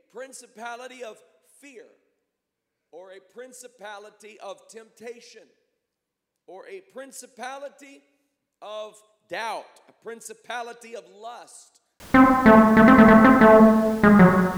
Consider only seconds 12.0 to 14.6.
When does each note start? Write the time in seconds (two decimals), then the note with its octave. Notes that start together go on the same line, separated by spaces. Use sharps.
12.14 C4
12.46 A3
12.77 A3
12.88 C4
12.98 A3
13.08 A3
13.24 C4
13.41 A3
14.03 G#3
14.19 F#3